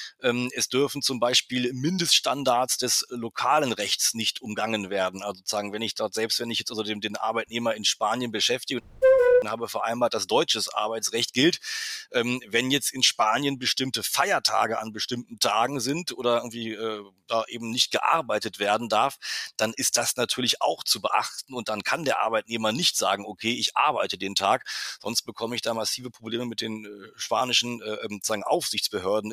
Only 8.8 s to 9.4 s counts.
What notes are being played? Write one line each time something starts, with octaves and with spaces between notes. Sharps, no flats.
C5
B4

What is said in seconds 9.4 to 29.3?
und habe vereinbart, dass deutsches Arbeitsrecht gilt, ähm, wenn jetzt in Spanien bestimmte Feiertage an bestimmten Tagen sind oder irgendwie äh, da eben nicht gearbeitet werden darf, dann ist das natürlich auch zu beachten und dann kann der Arbeitnehmer nicht sagen, okay, ich arbeite den Tag, sonst bekomme ich da massive Probleme mit den äh, spanischen äh, ähm, sagen Aufsichtsbehörden Behörden